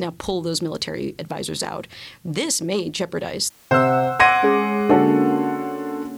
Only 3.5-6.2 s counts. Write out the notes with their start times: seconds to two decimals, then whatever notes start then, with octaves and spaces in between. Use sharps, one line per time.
3.71 C3 C5 F#5 E6
4.20 F#5 C6 D6 G#6 A#6 D#7
4.43 G#3 C#4 G#4
4.89 D3 A#3 C#4 F#4 A4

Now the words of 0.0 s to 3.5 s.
now pull those military advisors out. This may jeopardize